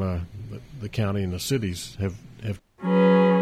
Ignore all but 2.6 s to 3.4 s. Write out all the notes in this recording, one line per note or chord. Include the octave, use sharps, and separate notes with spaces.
F#3 C#4 G#4 B4